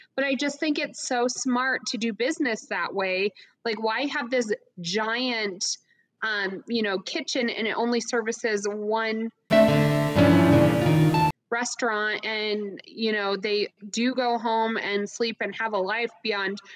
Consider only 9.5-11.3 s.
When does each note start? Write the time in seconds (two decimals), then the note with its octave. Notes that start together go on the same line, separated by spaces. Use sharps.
9.51 A3 C4 D4 E5
9.68 D3
10.16 G2 E3 F3 C#4 D4
10.51 A#2 C#3 D4
10.81 D#3 F4
11.14 E2 A5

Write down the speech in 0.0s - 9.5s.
but I just think it's so smart to do business that way. Like why have this giant um, you know, kitchen and it only services one